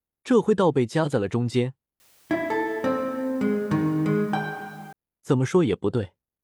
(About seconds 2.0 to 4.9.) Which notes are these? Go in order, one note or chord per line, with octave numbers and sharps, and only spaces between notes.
E4
A4
C4
G#3
D#3
G#3
G5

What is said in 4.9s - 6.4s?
怎么说也不对。